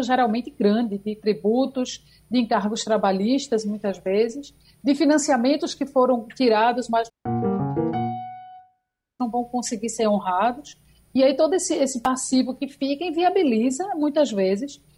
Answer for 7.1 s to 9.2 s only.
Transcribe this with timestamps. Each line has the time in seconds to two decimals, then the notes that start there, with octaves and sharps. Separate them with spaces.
7.25 A#2 F#5
7.42 G3 A#3
7.59 C#3
7.76 E3 A#3
7.93 A#2 F#5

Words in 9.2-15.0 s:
não vão conseguir ser honrados. E aí todo esse, esse passivo que fica inviabiliza, muitas vezes,